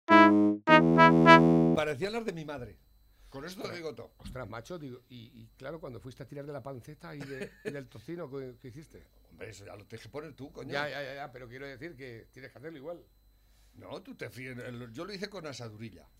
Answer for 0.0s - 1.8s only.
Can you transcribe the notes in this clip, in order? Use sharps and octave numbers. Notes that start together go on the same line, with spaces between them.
G#2 E4
E2 D#4
E4
E4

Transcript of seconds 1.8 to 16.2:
Parecían las de mi madre. Con esto te digo todo. Ostras, macho, digo, y, y claro, cuando fuiste a tirar de la panceta y, de- y del tocino, ¿qué, qué hiciste? Hombre, eso ya lo tienes que poner tú, coño. Ya, ya, ya, ya, pero quiero decir que tienes que hacerlo igual. No, tú te fríes. el- Yo lo hice con asadurilla.